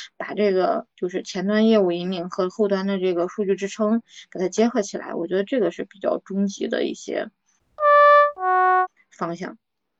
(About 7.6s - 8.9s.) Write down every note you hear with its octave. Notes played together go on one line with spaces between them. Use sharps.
D5
F#4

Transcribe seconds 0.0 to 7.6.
把这个就是前端业务引领和后端的这个数据支撑给它结合起来，我觉得这个是比较终极的一些。